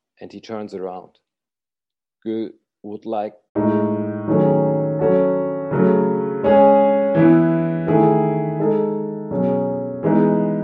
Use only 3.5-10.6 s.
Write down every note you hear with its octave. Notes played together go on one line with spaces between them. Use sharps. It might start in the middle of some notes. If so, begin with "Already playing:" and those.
A2 G#3 D#4
D#3 F#3 A3 C#4 G#4
F#3 C#4 F#4 A4
C#3 F#3 A3
G#3 C#4 G#4
E3 B3 E4
D#3 A3 E4 G#4
G#3 D#4 A4
B2 F#3 C#4 G#4
E3 G#3 B3 D#4